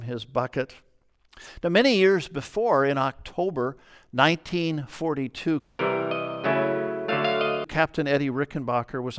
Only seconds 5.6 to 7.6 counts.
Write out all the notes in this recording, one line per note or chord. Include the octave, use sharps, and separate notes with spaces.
C3 E3 G3 A#4
D#5
C#3 F#3 A3 C#4 E4
D3 F#3 A3 F5
F5
D#5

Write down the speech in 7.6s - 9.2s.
Captain Eddie Rickenbacker was